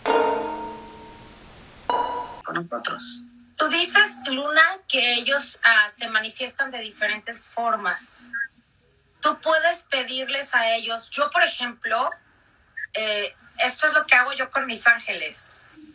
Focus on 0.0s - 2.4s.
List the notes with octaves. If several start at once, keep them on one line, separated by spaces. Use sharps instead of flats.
A3 D#4 A#4
B5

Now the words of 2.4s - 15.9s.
con nosotros. Tú dices, Luna, que ellos uh, se manifiestan de diferentes formas. Tú puedes pedirles a ellos, yo por ejemplo, eh, esto es lo que hago yo con mis ángeles.